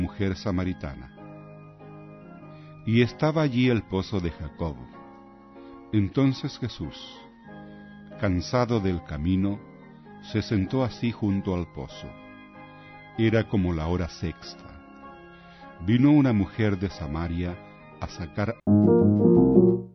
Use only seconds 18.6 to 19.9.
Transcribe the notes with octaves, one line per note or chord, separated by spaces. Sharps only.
G#2
F3 A#3
G#2
F3 A#3
C2
A#2 F#3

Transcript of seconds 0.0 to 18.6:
mujer samaritana. Y estaba allí el pozo de Jacob. Entonces Jesús, cansado del camino, se sentó así junto al pozo. Era como la hora sexta. Vino una mujer de Samaria a sacar